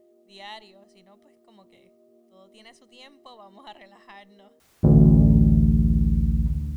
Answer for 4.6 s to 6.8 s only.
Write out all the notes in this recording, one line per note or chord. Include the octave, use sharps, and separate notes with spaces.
A1 D2